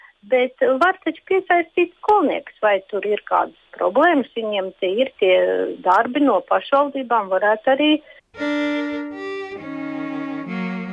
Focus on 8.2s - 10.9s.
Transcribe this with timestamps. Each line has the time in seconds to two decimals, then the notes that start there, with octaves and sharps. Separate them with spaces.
8.36 D4 A#4
9.13 G4
9.56 D#3 C#4
10.46 F#3 A#3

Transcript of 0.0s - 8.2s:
bet var taču piesaistīt skolniekus, vai tur ir kādas problēmas, viņiem tie ir tie darbi no pašvaldībām, varētu arī